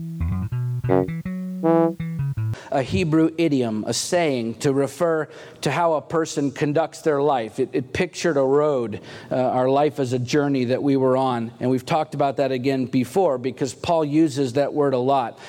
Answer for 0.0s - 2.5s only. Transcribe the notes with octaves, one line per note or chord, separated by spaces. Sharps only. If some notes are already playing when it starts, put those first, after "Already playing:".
Already playing: E3
E2
F#2
A2
B2
B2
F#2 C#3
E3
F#3
E3
E3
C#3
A2